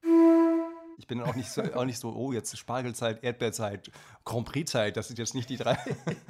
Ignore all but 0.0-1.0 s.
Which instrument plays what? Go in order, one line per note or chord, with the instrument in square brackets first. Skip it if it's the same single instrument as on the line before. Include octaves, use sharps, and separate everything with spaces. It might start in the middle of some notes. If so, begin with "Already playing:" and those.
[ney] E4